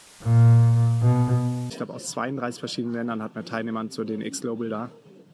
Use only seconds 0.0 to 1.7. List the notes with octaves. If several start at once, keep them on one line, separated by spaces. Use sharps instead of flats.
A#2
B2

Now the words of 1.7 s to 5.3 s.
Ich glaube, aus 32 verschiedenen Ländern hatten wir Teilnehmer zur DNX Global da.